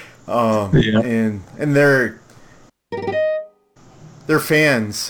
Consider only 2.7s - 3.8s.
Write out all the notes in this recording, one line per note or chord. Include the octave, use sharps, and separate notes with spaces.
A#4
G4
A#4
G4
D#5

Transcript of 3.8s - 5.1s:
they're fans.